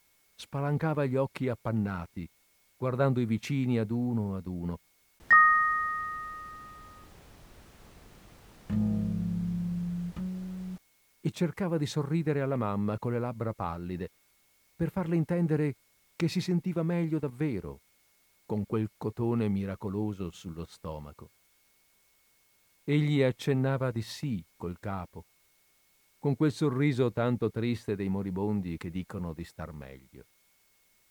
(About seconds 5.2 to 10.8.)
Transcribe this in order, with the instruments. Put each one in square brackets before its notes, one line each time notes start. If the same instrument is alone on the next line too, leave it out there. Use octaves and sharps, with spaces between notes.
[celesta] D#6 A#6
[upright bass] G#1 F3
F#3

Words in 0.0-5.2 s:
spalancava gli occhi appannati, guardando i vicini ad uno ad uno,